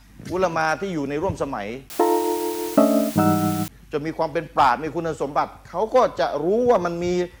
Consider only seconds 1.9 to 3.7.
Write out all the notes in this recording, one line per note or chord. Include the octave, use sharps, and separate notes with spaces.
D#4 F4 A4 A#5
A3 C#4 D4 D#5 E5
G#2 E3 G3 D#4 F#5 E6